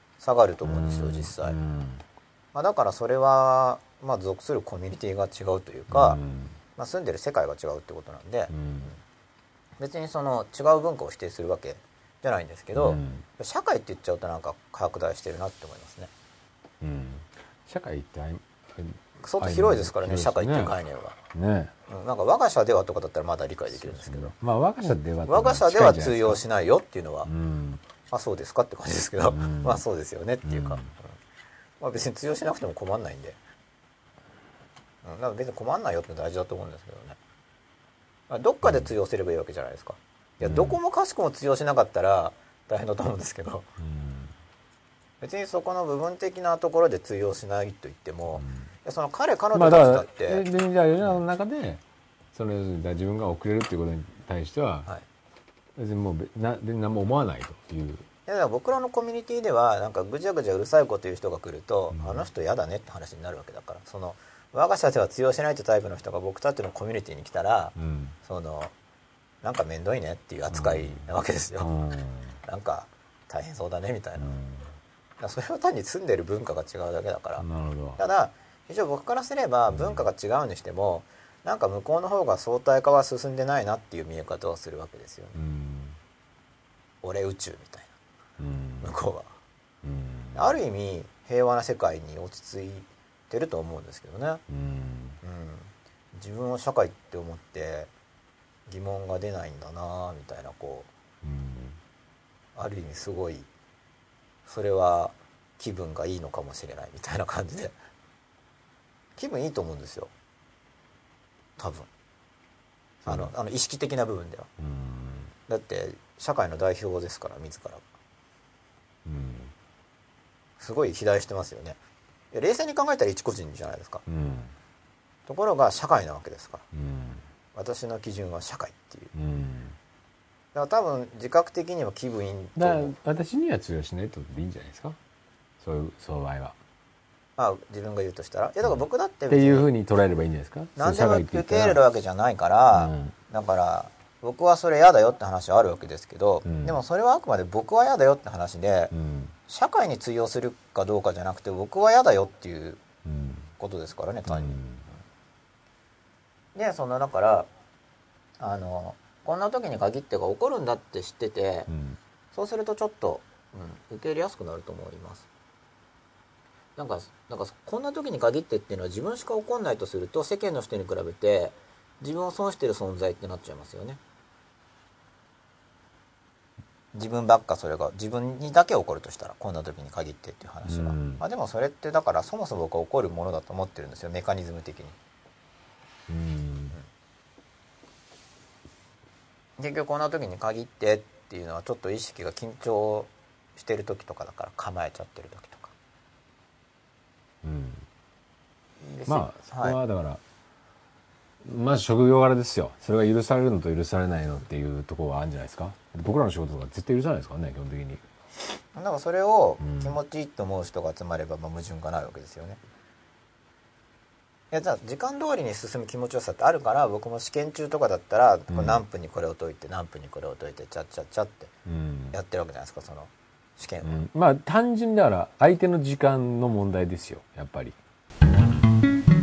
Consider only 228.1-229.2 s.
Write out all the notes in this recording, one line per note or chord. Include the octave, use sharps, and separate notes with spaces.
D2 D#3 F#3
G2 A#2 D3
D2
A2
C#4
D#3 F3 F#3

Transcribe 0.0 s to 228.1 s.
下がると思うんですよ実際、うん。まあ、だからそれはまあ属するコミュニティが違うというか、うん。まあ、住んでる世界が違うってことなんで、うん。別にその違う文化を否定するわけじゃないんですけど、うん。社会って言っちゃうとなんか拡大してるなって思いますね。うん。社会って相当広いですからね広いです社会っていう概念は、ね。うん、なんか我が社ではとかだったらまだ理解できるんですけど。まあ我が社では我が社では通用しないよっていうのは、うん。あそうですかって感じですけど、うん。まあそうですよねっていうか、うん。うん。まあ別に通用しなくても困んないんで、うん、だから別に困んないよって大事だと思うんですけどね。まあどっかで通用すればいいわけじゃないですか。いやうんどこもかしこも通用しなかったら大変だと思うんですけど。うん。別にそこの部分的なところで通用しないと言っても、いやその彼彼ま女たちだって、でじゃあ世の中の中でその自分が遅れるっていうことに対してははい。別にもうべなで何も思わないという。いや僕らのコミュニティではなんかぐちゃぐちゃうるさいこと言う人が来ると、うん。あの人嫌だねって話になるわけだからその我が社では通用しないってタイプの人が僕たちのコミュニティに来たら、うん。そのなんか面倒いねっていう扱いなわけですよ、うん。なんか大変そうだねみたいな、うだからそれは単に住んでる文化が違うだけだから、ただ一応僕からすれば文化が違うにしてもなんか向こうの方が相対化は進んでないなっていう見え方をするわけですよね、うん。俺宇宙みたいうん。な向こうは。うん。ある意味平和な世界に落ち着いてると思うんですけどね、うん。うん、自分を社会って思って疑問が出ないんだなみたいなこうん。うある意味すごいそれは気分がいいのかもしれないみたいな感じで。気分いいと思うんですよ。多分。あのあの意識的な部分では。うん。だって社会の代表ですから自ら。がうん。すごい肥大してますよね冷静に考えたら一個人じゃないですか。うん。ところが社会なわけですから。うん。私の基準は社会っていう。うん。だから多分自覚的には気分いいとだから私には通用しないってことでいいんじゃないですか？そういうそういう場合は。まあ自分が言うとしたら。いやだから僕だってっていうふうにに捉えればいいんじゃないですか？何でも受け入れるわわけじゃないから、うん。だから僕はそれ嫌だよって話はあるわけですけど、うん。でもそれはあくまで僕は嫌だよって話で、うん社会に通用するかどうかじゃなくて僕は嫌だよっていううんことですからねう単に。んでそんなだからあのこんな時に限ってが起こるんだって知ってて、うんそうするとちょっと、うん、受け入れやすくなると思います。なんか、なんかこんな時に限ってっていうのは自分しか起こんないとすると世間の人に比べて自分を損してる存在ってなっちゃいますよね。自分ばっかそれが自分にだけ起こるとしたらこんな時に限ってっていう話は、うん。まあでもそれってだからそもそも僕は起こるものだと思ってるんですよメカニズム的に。うん。結局こんな時に限ってっていうのはちょっと意識が緊張してる時とかだから構えちゃってる時とか。うん。でまあそこはい。はだから、まず職業柄ですよ。それが許されるのと許されないのっていうところがあるんじゃないですか？僕らの仕事とか絶対許さないですからね基本的に。だからそれをうん。気持ちいいと思う人が集まればまあ矛盾がないわけですよね。やじゃあ時間通りに進む気持ちよさってあるから僕も試験中とかだったら、何分にこれを解いて何分にこれを解いてチャッチャッチャってうん。やってるわけじゃないですかその試験を、うん。まあ単純にだから相手の時間の問題ですよやっぱり